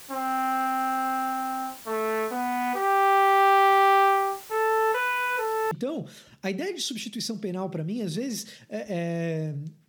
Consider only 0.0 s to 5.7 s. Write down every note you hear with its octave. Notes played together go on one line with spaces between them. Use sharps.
C4
A3
B3
G4
A4
B4
A4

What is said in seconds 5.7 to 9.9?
Então, a ideia de substituição penal, para mim, às vezes, é, é,